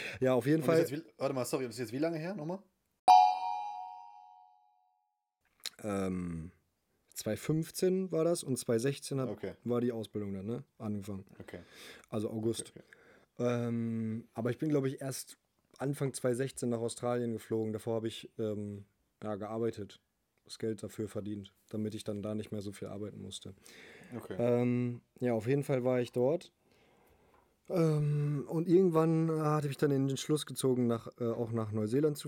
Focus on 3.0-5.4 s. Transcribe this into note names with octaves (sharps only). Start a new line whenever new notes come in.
F#5 G#5 A#5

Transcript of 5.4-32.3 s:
Ähm, 2015 war das und 2016 hat, Okay. war die Ausbildung dann, ne? Angefangen. Okay. Also August. Okay. Ähm, aber ich bin, glaube ich, erst Anfang 2016 nach Australien geflogen. Davor habe ich ähm, ja, gearbeitet, das Geld dafür verdient, damit ich dann da nicht mehr so viel arbeiten musste. Okay. Ähm, ja, auf jeden Fall war ich dort. Ähm, und irgendwann hatte ich dann den Schluss gezogen, nach, äh, auch nach Neuseeland zu